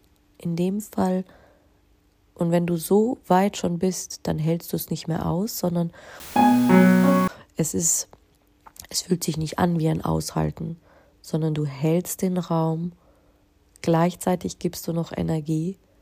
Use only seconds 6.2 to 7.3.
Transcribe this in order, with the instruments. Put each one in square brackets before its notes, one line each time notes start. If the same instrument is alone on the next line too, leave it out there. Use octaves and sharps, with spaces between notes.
[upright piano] B2 G#5
F#3
C#4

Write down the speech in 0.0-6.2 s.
in dem Fall, und wenn du so weit schon bist, dann hältst du es nicht mehr aus, sondern